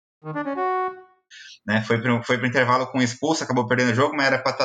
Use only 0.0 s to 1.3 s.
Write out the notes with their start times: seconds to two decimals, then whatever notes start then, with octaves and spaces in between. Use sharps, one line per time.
0.24 D#3
0.35 D4
0.46 C#4
0.56 F#4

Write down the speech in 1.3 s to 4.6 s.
né, foi para o intervalo com expulso, acabou perdendo o jogo, mas era para estar